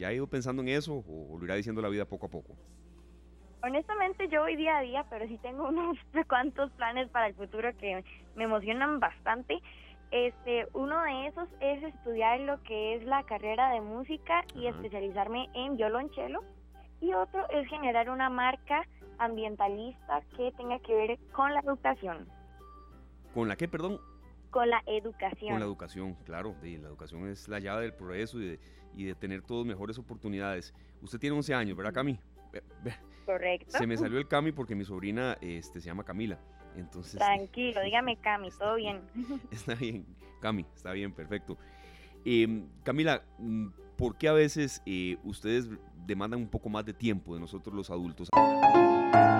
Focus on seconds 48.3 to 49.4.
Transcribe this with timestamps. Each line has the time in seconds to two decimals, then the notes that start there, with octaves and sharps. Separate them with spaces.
48.33 B5
48.37 C#4 A5
48.63 G#5
48.74 F4
49.13 A2 F5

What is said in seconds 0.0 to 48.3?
¿Ya ha ido pensando en eso o, lo irá diciendo la vida poco a poco? Honestamente yo voy día a día, pero sí tengo unos cuantos planes para el futuro que me emocionan bastante. Este, uno de esos es estudiar lo que es la carrera de música y especializarme en violonchelo. Y otro es generar una marca ambientalista que tenga que ver con la educación. ¿Con la qué, perdón? Con la educación. Con la educación, claro. la educación es la llave del progreso y de, y de tener todas mejores oportunidades. Usted tiene 11 años, ¿verdad, Cami? Correcto. Se me salió el Cami porque mi sobrina este, se llama Camila. Entonces, Tranquilo, dígame Cami, todo bien. Está bien, Cami, está bien, perfecto. Em, Camila, mm, ¿por qué a veces eh, ustedes demandan un poco más de tiempo de nosotros los adultos?